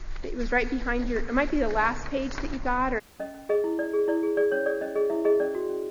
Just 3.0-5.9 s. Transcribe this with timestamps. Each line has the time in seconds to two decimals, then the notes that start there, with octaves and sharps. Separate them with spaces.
3.20 C#4 D#5
3.34 C#4
3.49 G#4 D#5
3.64 E4
3.78 E4 D5
3.93 G#4
4.08 E4 D5
4.23 G#4
4.37 G#4 D5
4.51 C#4 C#5
4.66 G#4 D5
4.81 C#4 D#5
4.95 G#4 D#5
5.10 E4 E5
5.25 G#4 D#5
5.40 C#4 D5
5.55 F#4
5.69 C#4